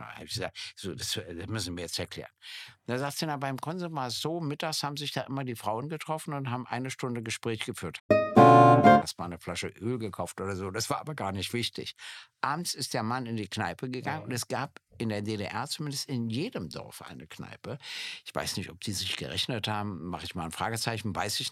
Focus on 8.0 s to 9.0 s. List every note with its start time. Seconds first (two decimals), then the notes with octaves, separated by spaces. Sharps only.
8.11 D#5
8.36 B2 D3 C#4 F4
8.84 D2 C5 F5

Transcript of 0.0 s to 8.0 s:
Da ich gesagt, so, das, das, müssen wir jetzt erklären. Da sagt sie, na, beim Konsum war es so, mittags haben sich da immer die Frauen getroffen und haben eine Stunde Gespräch geführt.